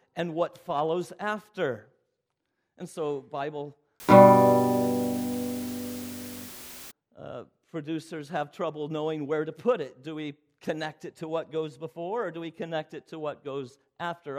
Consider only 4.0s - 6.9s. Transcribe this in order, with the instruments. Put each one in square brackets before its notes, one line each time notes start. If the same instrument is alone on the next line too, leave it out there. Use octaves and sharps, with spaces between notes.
[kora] G2 B2 G3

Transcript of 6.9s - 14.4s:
uh, producers have trouble knowing where to put it. Do we connect it to what goes before or do we connect it to what goes after?